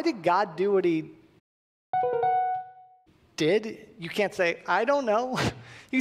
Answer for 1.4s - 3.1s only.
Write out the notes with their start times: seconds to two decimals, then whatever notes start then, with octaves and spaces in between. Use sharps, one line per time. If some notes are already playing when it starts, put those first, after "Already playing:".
1.93 F#5
2.03 B4
2.13 A#4
2.23 F#5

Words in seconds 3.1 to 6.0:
did? You can't say, I don't know. You